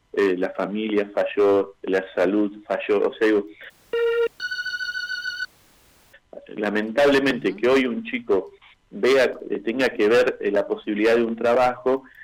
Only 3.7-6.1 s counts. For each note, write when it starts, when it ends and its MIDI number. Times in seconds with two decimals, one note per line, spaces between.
3.93 4.27 70
4.40 5.45 90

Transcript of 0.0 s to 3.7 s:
eh, la familia, falló la salud, falló, o sea,